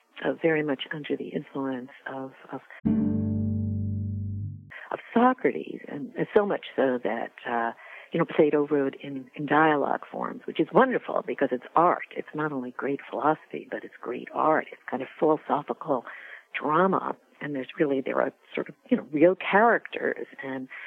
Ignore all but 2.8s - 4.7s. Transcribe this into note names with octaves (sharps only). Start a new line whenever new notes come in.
G1 G2 A3 D4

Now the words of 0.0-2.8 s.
uh, very much under the influence of, of,